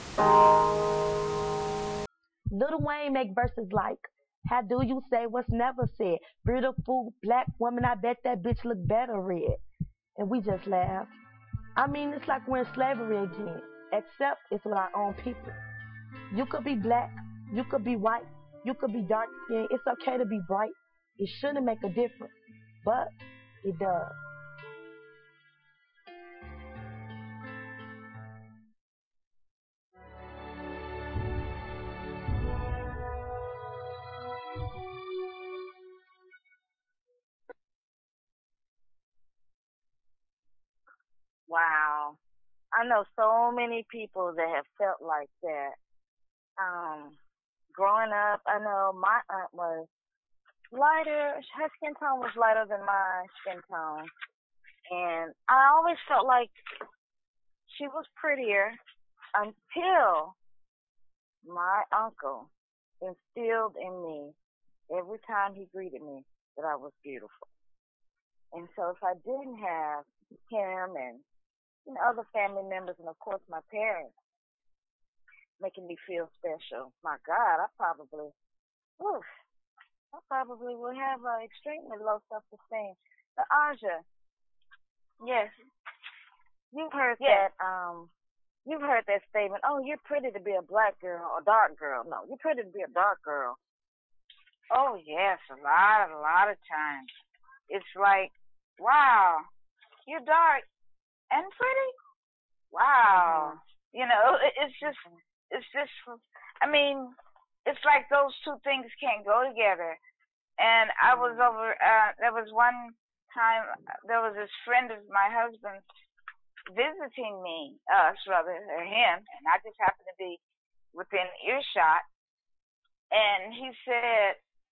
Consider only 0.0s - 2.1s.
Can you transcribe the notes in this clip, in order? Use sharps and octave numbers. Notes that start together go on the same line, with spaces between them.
D#3 G#3 D#5